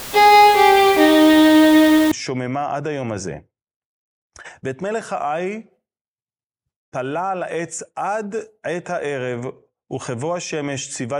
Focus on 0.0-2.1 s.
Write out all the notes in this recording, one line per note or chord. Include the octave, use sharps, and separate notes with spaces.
G#4
G4
D#4